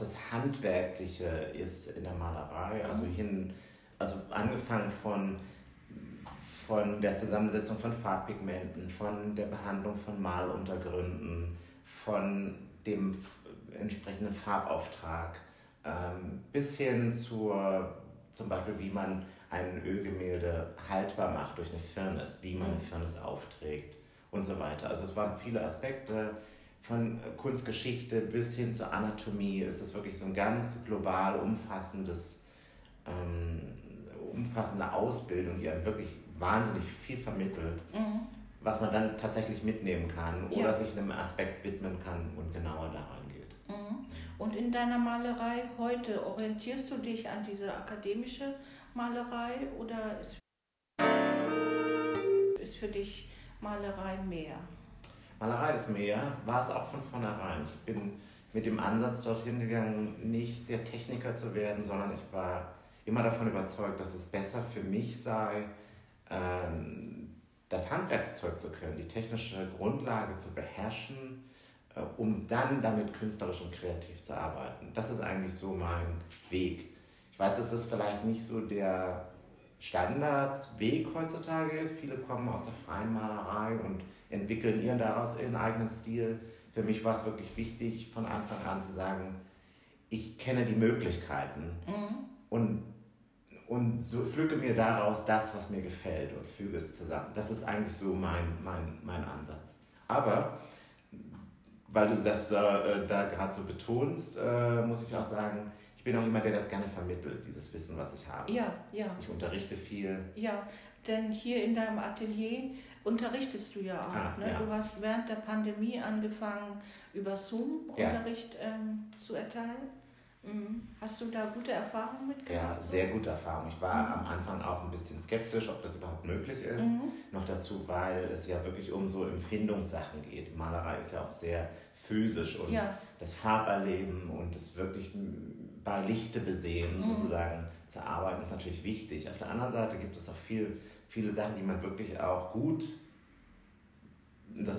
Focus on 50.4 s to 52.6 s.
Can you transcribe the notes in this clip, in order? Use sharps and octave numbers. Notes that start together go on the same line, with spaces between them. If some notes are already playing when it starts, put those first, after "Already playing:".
A#2 F#3 A3 C4 D4
D#4 A#4
G4